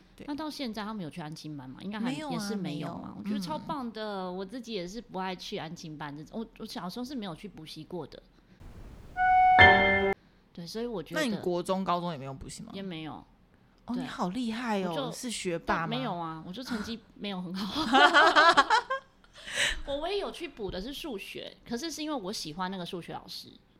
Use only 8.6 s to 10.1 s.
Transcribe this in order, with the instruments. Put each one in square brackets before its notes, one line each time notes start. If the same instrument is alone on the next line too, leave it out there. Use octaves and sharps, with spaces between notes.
[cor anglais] F#5
[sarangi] G3 [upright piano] A6 C7 G7